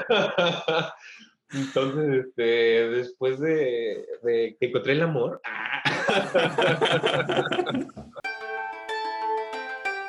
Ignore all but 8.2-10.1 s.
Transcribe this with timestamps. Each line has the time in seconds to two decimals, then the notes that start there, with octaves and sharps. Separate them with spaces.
8.24 A3 G5
8.41 A3
8.57 A4
8.73 E4
8.88 A4 A5
9.05 E4
9.21 A3
9.37 E4
9.53 C4 G5
9.69 C4
9.85 G4 G5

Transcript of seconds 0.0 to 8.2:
Entonces, este, después de, de, que encontré el amor.